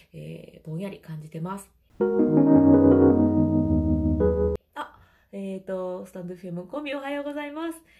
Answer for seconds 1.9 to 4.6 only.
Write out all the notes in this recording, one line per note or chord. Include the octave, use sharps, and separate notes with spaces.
G#3 F#4 A#4
B3 D#4
D#3
C#4
D#4
F#2 C#4
G#4 B4
F#2
F#4 A#4
G#3 B3 D#4
D#3
D#2
D#2
F#3 G#4 B4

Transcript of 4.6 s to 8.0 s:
あ、えっ、ー、と、スタンド FM コミおはようございます。